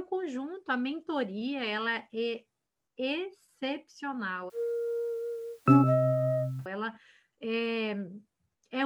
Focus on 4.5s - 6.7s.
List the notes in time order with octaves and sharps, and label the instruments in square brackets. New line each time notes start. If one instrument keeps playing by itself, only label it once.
[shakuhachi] A#4
[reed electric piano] C3 E6 [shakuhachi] C#4
[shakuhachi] D#5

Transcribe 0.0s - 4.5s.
o conjunto. A mentoria ela é excepcional,